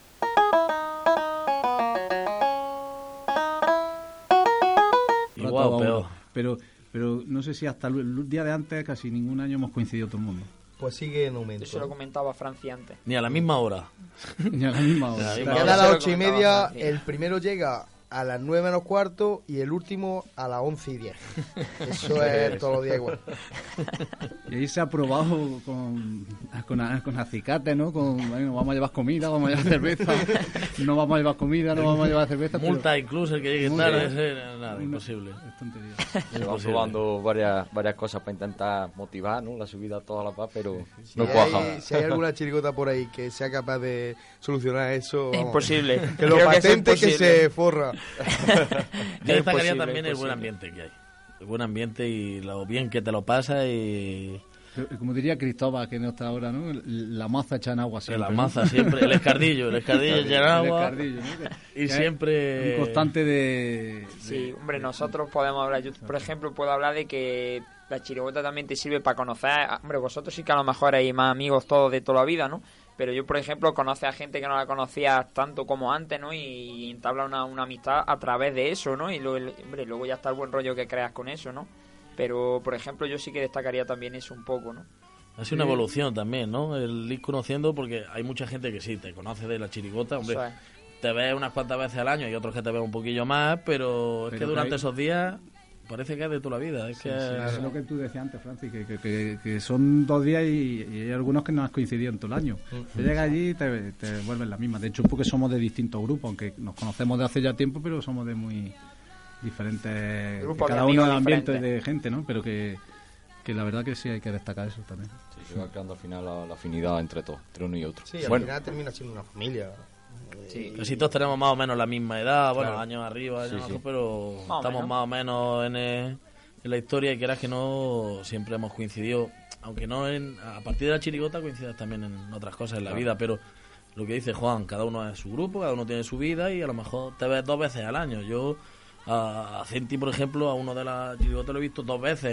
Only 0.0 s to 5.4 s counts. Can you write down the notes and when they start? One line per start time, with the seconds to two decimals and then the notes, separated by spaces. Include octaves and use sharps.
0.22 A#4
0.37 G#4
0.53 E4
0.69 D#4
1.06 E4
1.17 D#4
1.47 C#4
1.64 B3
1.79 A#3
1.95 F#3
2.10 F#3
2.26 G#3
2.41 C#4
3.28 C#4
3.36 D#4
3.62 D#4
3.67 E4
4.31 F#4
4.46 A#4
4.62 F#4
4.77 G#4
4.93 B4
5.09 A#4